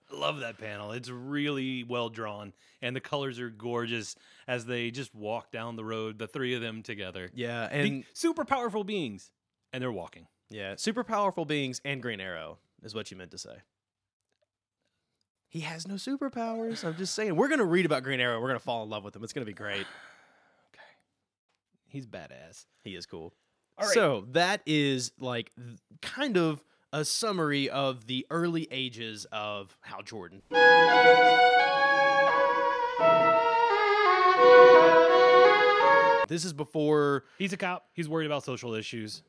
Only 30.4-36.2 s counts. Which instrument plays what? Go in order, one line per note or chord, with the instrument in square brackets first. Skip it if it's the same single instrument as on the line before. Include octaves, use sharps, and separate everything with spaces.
[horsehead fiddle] B4 [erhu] G#5
[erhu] F#5
F#5
[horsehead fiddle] C#5 [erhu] G#5
[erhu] B4
[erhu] A#4 [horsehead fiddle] E5
[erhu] A#4
G#4
F#4
[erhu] F#4 [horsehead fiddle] B4
[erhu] E4
[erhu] F#4 [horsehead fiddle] B4
[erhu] G#4
[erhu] A#4 [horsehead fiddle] C#5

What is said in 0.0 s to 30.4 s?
Love that panel. It's really well drawn, and the colors are gorgeous as they just walk down the road, the three of them together. Yeah, The and super powerful beings, and they're walking. yeah, super powerful beings and Green Arrow is what you meant to say. He has no superpowers. I'm just saying. We're gonna read about Green Arrow. We're gonna fall in love with him. It's gonna be great. Okay. He's badass. He is cool. All right. So that is like kind of a summary of the early ages of Hal Jordan.